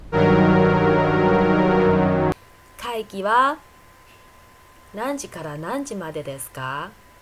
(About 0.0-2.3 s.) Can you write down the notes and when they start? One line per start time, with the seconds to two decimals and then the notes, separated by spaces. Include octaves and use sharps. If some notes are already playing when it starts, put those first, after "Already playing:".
0.12 G2 D#3 F#3 A#4
1.79 F#2 D#3 F#3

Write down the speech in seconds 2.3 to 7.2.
会議は何時から何時までですか？